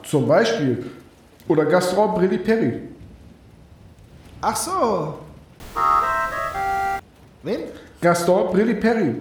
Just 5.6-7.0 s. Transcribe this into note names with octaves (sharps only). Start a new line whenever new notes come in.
E4 F#4 G#4 A#4
C5 E5 A#5
C#5 D#5 E5
G4 F5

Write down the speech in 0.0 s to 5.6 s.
Zum Beispiel. Oder Gaston Brilli Perry. Ach so.